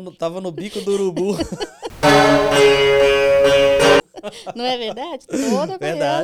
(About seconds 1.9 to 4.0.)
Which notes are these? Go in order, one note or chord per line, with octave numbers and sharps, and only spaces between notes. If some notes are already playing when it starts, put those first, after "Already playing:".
C#3 G#3
C#3 G#4
C#3
C#3
F#2 C#3 A#4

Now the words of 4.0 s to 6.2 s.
Não é verdade? Toda Verdade.